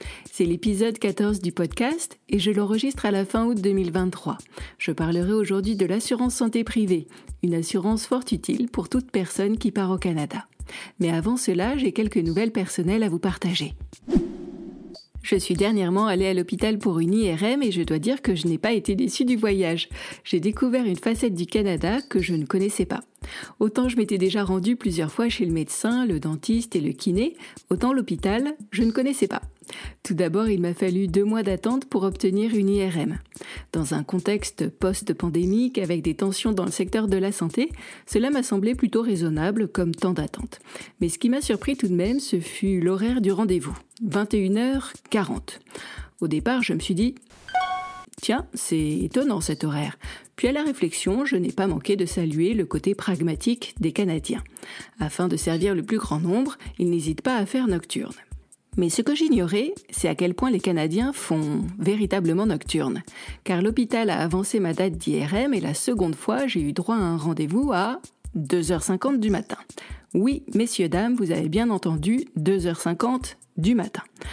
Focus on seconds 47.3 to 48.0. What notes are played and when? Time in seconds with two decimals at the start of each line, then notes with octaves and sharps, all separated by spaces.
47.48 G6
47.55 F#5
47.61 C#6